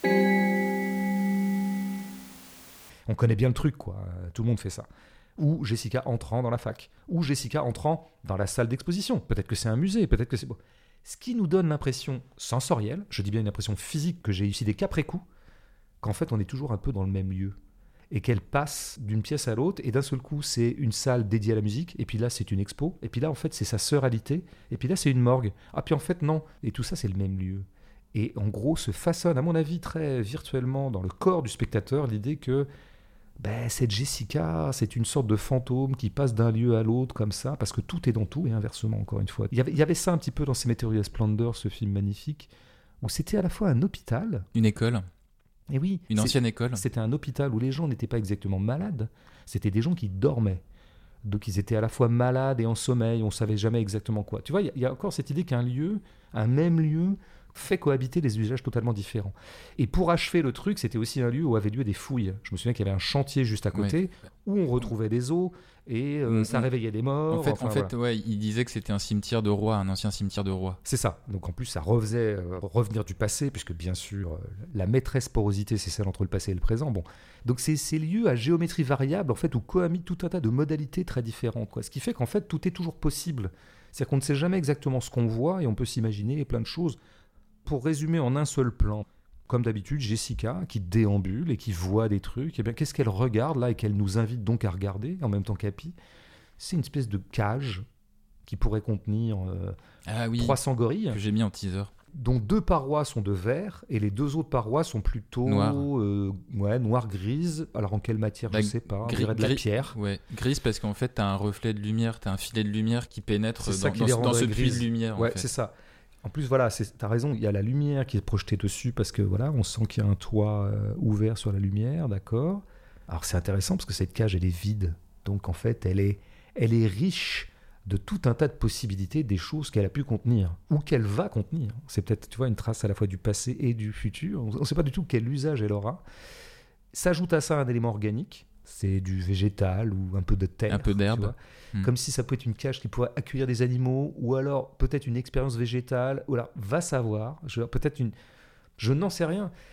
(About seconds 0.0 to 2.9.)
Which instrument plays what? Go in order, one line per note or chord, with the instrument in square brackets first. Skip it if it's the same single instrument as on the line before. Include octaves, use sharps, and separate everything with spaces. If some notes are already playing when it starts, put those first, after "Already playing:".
[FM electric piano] F3 G3 C4 G#5 B6 C#7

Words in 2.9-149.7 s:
on connaît bien le truc, quoi. Tout le monde fait ça. Ou Jessica entrant dans la fac. Ou Jessica entrant dans la salle d'exposition. Peut-être que c'est un musée, peut-être que c'est... Ce qui nous donne l'impression sensorielle, je dis bien une impression physique que j'ai élucidée qu'après coup, qu'en fait on est toujours un peu dans le même lieu et qu'elle passe d'une pièce à l'autre et d'un seul coup c'est une salle dédiée à la musique et puis là c'est une expo et puis là en fait c'est sa sœuralité et puis là c'est une morgue. Ah puis en fait non. Et tout ça c'est le même lieu. Et en gros se façonne à mon avis très virtuellement dans le corps du spectateur l'idée que ben, cette Jessica, c'est une sorte de fantôme qui passe d'un lieu à l'autre comme ça, parce que tout est dans tout, et inversement, encore une fois. Il y avait, il y avait ça un petit peu dans Cemetery of Splendor, ce film magnifique, où c'était à la fois un hôpital, Une école, et oui, une ancienne école. c'était un hôpital où les gens n'étaient pas exactement malades, c'était des gens qui dormaient. Donc ils étaient à la fois malades et en sommeil, on savait jamais exactement quoi. Tu vois, il y a- il y, a encore cette idée qu'un lieu, un même lieu, fait cohabiter des usages totalement différents. Et pour achever le truc, c'était aussi un lieu où avaient lieu des fouilles. Je me souviens qu'il y avait un chantier juste à côté où on retrouvait des os et euh, Mm, ça mm. réveillait des morts. En fait, enfin, en fait voilà. ouais, il disait que c'était un cimetière de roi, un ancien cimetière de roi. C'est ça. Donc en plus, ça refaisait euh, revenir du passé, puisque bien sûr, euh, la maîtresse porosité, c'est celle entre le passé et le présent. Bon, donc c'est ces lieux à géométrie variable, en fait, où cohabitent tout un tas de modalités très différentes. Quoi. Ce qui fait qu'en fait, tout est toujours possible. C'est-à-dire qu'on ne sait jamais exactement ce qu'on voit et on peut s'imaginer plein de choses. Pour résumer en un seul plan, comme d'habitude, Jessica, qui déambule et qui voit des trucs, et bien qu'est-ce qu'elle regarde là et qu'elle nous invite donc à regarder, en même temps qu'Happy? C'est une espèce de cage qui pourrait contenir euh, Ah oui, 300 gorilles que j'ai mis en teaser. dont deux parois sont de verre et les deux autres parois sont plutôt Noires. euh, ouais, noir grise. Alors en quelle matière? Bah, je sais pas. On gris- dirait de la gris- pierre. Ouais, grise parce qu'en fait, t'as un reflet de lumière, t'as un filet de lumière qui pénètre dans, qui ce- dans rendrait ce puits de lumière. en Ouais, fait. c'est ça. En plus, voilà, t'as raison, il y a la lumière qui est projetée dessus parce que voilà, on sent qu'il y a un toit euh, ouvert sur la lumière, d'accord. Alors c'est intéressant parce que cette cage, elle est vide. Donc en fait, elle est, elle est riche de tout un tas de possibilités des choses qu'elle a pu contenir ou qu'elle va contenir. C'est peut-être, tu vois, une trace à la fois du passé et du futur. On ne sait pas du tout quel usage elle aura. S'ajoute à ça un élément organique, c'est du végétal ou un peu de terre. Un peu d'herbe. Hmm. Comme si ça pouvait être une cage qui pourrait accueillir des animaux, ou alors peut-être une expérience végétale, ou alors va savoir, je- peut-être une... Je n'en sais rien.